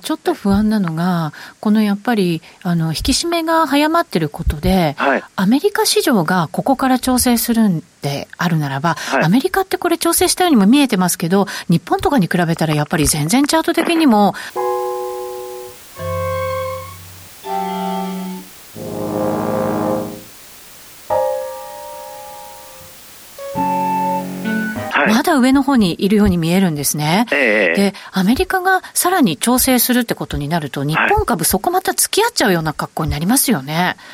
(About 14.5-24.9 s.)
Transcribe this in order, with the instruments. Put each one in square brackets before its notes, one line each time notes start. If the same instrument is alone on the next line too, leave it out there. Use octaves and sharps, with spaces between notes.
[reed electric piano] F#4 B4 G#5 C6
[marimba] F#2 E3 [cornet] C5 [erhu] C#6
[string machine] F#3 C#7 [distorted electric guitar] D4 A5 [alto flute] G4 [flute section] E5 F5 G5
[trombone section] A#1 D#2 G#2
[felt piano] C5 D5 G#5 A#5
[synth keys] C#5
[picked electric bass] C#3 F#3 C#4 [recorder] A5
[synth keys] A3 [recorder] F#6
[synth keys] G#2 G5 [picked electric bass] B3 [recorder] D#5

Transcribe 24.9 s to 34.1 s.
まだ上の方にいるように見えるんですね。はい、で、アメリカがさらに調整するってことになると、日本株そこまた付き合っちゃうような格好になりますよね。